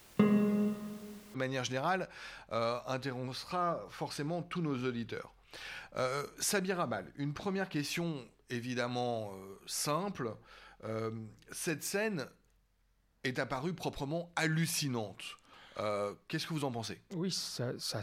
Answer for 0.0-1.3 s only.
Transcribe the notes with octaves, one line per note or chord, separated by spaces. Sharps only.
G#3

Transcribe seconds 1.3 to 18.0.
manière générale, euh, interrogera forcément tous nos auditeurs. Euh, Sabir Amal, une première question évidemment euh, simple. cette scène est apparue proprement hallucinante. Qu'est-ce que vous en pensez? Oui, ça, a